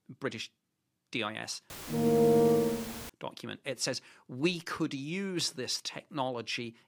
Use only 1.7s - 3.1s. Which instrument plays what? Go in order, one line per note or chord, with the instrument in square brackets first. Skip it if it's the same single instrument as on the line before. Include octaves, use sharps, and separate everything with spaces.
[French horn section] A2 D#3 A#3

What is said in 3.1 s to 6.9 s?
document. It says we could use this technology